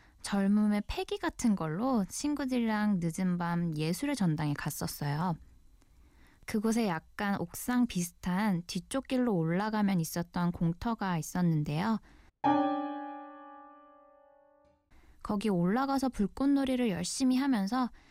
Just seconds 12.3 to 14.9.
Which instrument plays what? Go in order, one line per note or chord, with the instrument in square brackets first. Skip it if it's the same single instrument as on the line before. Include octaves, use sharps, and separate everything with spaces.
[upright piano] C#4 D4 G5 G#5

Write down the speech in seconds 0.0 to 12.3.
젊음의 패기 같은 걸로 친구들이랑 늦은 밤 예술의 전당에 갔었어요. 그곳에 약간 옥상 비슷한 뒤쪽 길로 올라가면 있었던 공터가 있었는데요.